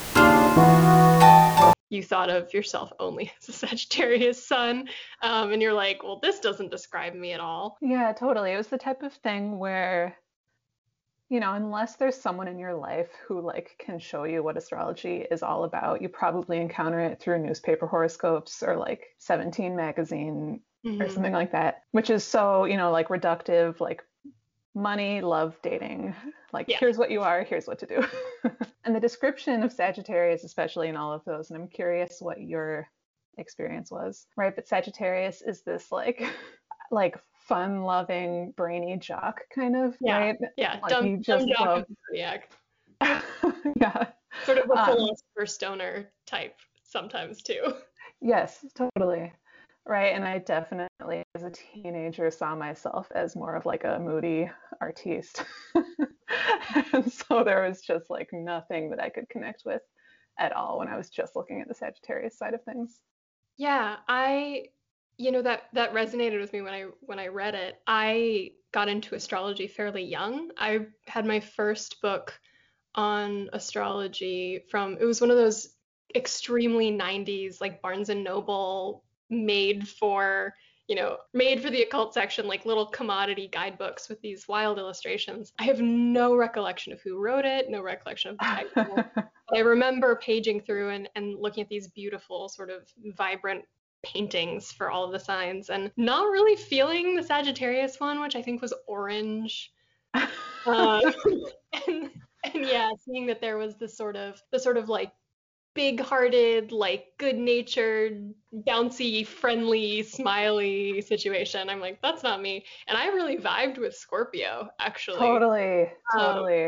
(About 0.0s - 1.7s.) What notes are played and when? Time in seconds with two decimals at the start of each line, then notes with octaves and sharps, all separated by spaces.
0.15 D#2 C#3 D4 F4 C5 F6
0.56 E3 B3 F#4
1.20 D#5 G5 A5
1.57 A2 F3 G3 A5 D6